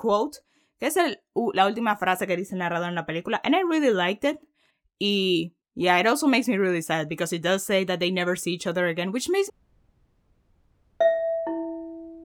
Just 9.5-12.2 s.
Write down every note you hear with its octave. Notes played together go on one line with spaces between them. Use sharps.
E5
E4